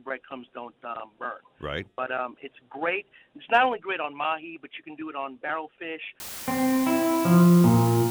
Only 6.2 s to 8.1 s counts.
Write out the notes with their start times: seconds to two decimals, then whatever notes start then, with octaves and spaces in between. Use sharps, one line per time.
6.48 C4
6.87 E4
7.25 F3
7.64 A#2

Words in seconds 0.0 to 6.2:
breadcrumbs don't um, burn. Right. But um, it's great. It's not only great on mahi, but you can do it on barrelfish.